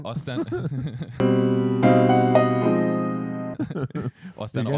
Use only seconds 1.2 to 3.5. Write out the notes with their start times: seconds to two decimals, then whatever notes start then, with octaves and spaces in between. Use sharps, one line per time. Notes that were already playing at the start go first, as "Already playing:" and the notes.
Already playing: B2 G3 C4
1.83 B2 G3 C4 D#4 F5
2.09 F#5
2.35 D#5
2.62 F3 G#3 C4 D#4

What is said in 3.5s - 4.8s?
aztán Igen.